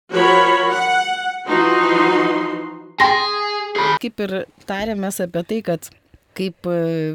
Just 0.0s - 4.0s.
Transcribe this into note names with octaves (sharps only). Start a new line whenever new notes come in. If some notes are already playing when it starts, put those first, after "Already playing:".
F3 F#4 A#4 C#5 B5
F#5
E3 F3 D#4 F#4 C6
G#4 G5 C6 A#6
G#4 B5